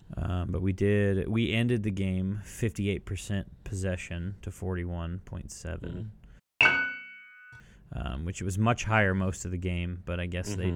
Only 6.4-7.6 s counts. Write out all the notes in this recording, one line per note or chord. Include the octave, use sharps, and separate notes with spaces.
F#6 C#7 E7